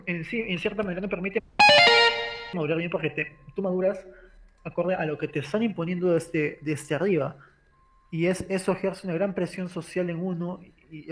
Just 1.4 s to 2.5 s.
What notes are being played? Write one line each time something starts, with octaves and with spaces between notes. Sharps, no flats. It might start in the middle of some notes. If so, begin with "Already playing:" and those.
G#5
D5
F5
A#4